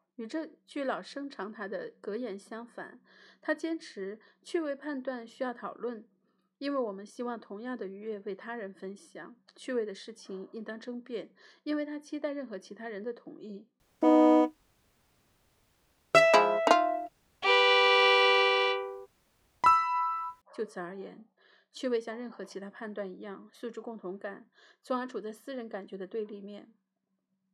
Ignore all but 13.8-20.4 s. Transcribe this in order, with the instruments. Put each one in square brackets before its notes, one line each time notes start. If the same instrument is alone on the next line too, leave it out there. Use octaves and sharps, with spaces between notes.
[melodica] B3 [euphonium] D#4
[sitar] E5
[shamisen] F3 G#3 E4
D#4 F4
[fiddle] G4 B4
[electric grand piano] B5 E6